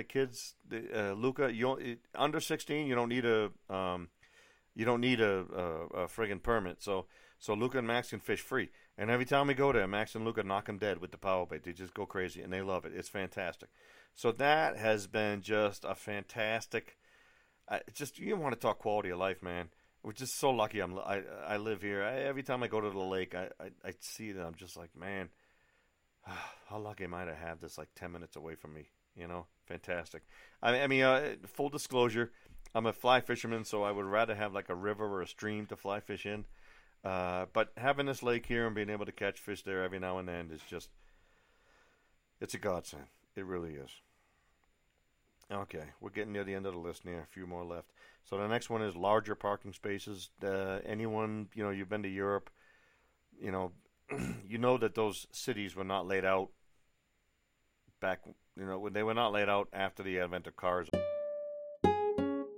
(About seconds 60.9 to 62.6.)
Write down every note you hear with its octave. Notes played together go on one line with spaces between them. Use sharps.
D5
G#4
C#4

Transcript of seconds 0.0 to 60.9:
The kids, uh, Luca, you under 16, you don't need a um, you don't need a, a, a friggin' permit. So so Luca and Max can fish free. And every time we go there, Max and Luca knock them dead with the power bait. They just go crazy and they love it. It's fantastic. So that has been just a fantastic. I, just you want to talk quality of life, man. We're just so lucky. I'm I I live here. I, every time I go to the lake, I, I I see that I'm just like man how lucky am I to have this like 10 minutes away from me? You know, fantastic. I, I mean, uh, full disclosure, I'm a fly fisherman, so I would rather have like a river or a stream to fly fish in. Uh, but having this lake here and being able to catch fish there every now and then is just, it's a godsend. It really is. Okay, we're getting near the end of the list now. A few more left. So the next one is larger parking spaces. Uh, anyone, you know, you've been to Europe, you know, you know that those cities were not laid out back, you know, when they were not laid out after the advent of cars.